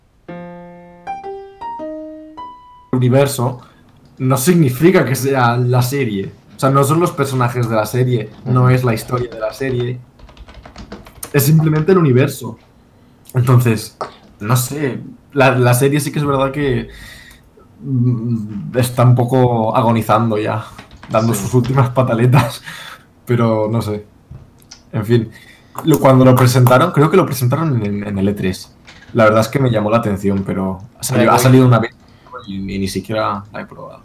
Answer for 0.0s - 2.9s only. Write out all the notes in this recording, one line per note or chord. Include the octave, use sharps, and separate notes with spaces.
F3
G5
G4
A#5
D#4
B5